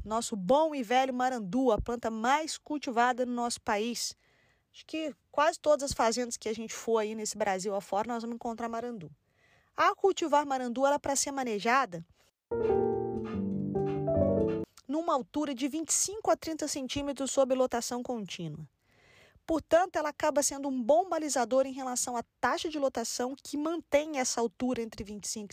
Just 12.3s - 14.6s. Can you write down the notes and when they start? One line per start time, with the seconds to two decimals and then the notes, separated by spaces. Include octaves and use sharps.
12.51 A#2 A#4
12.60 A4
12.69 A#2 G4
12.78 A4
12.93 A#2
13.12 A3
13.33 G2
13.53 D3
13.74 D3 G4
13.96 D3
14.07 E5
14.14 G1 D5
14.21 C#5
14.29 A#4
14.36 E3 A4